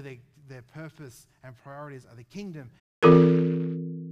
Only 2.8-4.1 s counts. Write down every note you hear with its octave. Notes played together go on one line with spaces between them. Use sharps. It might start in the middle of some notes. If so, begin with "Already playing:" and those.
E3 C4 F4 A4 A#4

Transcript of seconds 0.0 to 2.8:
they, their purpose and priorities are the kingdom